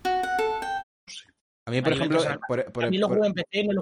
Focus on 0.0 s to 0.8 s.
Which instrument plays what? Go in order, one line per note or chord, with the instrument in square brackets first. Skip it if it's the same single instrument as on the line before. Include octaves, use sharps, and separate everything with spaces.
[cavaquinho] F#4
F#5
A4
G5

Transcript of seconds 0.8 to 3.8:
A mí, por A ejemplo, por, por- a mí lo juego en PC, no lo